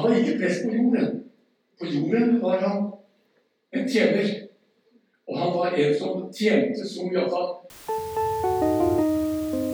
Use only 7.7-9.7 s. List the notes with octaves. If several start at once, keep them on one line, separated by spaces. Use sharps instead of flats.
A4 A5
A4 A5
F#4 F#5
D#4 D#5
F4 F5
D#4 D#5
C4 C5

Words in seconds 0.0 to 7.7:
var ikke prest på jorden. På jorden var han en tjener. Og han var en som tjente som iallfall